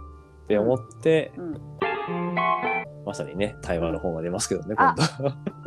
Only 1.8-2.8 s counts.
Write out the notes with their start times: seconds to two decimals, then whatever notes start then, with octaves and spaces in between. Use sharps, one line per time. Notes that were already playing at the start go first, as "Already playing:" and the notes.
1.82 G4 A4 F5 G#5 A5
1.95 G#4
2.08 F3
2.37 E5 F#5 G#5 C6 C#6
2.63 B3 A4 G5